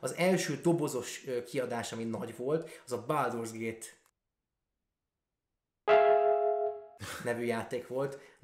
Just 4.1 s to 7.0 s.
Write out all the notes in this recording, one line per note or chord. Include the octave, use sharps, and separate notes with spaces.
G#4 E5 F5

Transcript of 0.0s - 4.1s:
Az első dobozos kiadás, ami nagy volt, az a Baldur's Gate